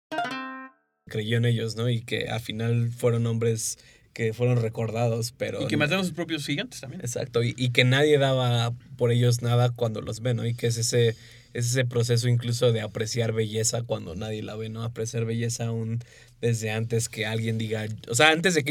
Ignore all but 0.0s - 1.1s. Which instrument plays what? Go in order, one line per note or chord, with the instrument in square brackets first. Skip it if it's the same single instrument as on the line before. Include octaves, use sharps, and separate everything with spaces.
[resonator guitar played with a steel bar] D#4
F5
B3
C4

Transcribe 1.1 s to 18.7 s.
creyó en ellos, ¿no? Y que al final fueron hombres que fueron recordados, pero... Y que mataron a sus propios gigantes también. Exacto, y, y que nadie daba por ellos nada cuando los ve, ¿no? Y que es ese, es ese proceso incluso de apreciar belleza cuando nadie la ve, ¿no? Apreciar belleza aún desde antes que alguien diga, o sea, antes de que